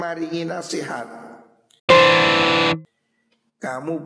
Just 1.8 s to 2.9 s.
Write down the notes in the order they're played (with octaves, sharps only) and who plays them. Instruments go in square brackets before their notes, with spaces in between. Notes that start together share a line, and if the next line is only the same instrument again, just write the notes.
[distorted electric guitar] E3 D4 [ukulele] C5